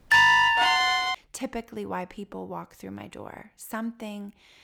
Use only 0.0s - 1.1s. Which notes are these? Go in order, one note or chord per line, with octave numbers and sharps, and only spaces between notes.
A#5 B5 A6
F#5 C6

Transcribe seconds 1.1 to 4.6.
typically why people walk through my door. Something